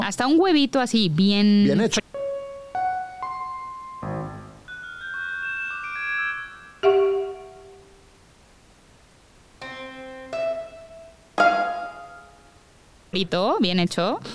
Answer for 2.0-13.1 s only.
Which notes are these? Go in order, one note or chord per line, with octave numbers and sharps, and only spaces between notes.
C#5
F#5
C6
G#1
F#6
F6
G6
C#6
G6
E7
E7
D6
D7
G#6
E6
G4 E5 F#5 C#6
C4
E5
G#4 F5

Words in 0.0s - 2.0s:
Hasta un huevito así, bien, Bien hecho.